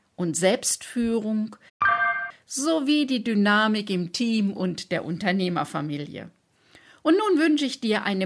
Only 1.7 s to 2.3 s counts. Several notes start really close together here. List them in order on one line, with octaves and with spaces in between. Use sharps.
D6 G6 F5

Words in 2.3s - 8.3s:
sowie die Dynamik im Team und der Unternehmerfamilie. Und nun wünsche ich dir eine